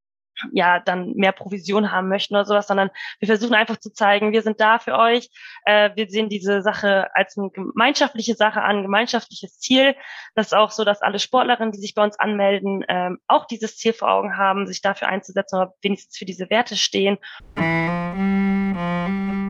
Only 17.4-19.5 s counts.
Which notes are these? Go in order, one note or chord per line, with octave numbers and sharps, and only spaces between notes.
E3
F3
G3
F3
G3